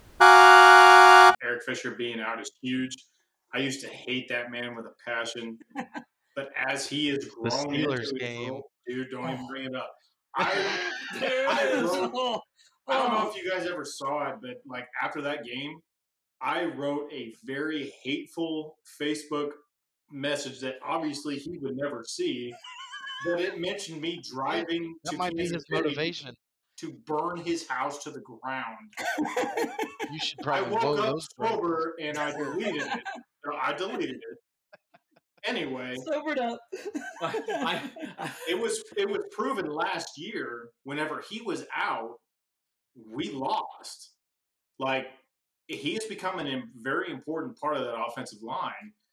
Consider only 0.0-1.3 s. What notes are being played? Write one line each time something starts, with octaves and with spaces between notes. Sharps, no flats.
F#4 F5 G#5 A#5 D6 F#6